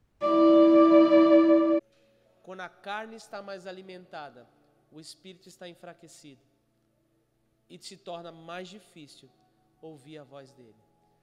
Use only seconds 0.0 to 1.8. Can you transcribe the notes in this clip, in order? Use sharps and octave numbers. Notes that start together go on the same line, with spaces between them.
E4 D5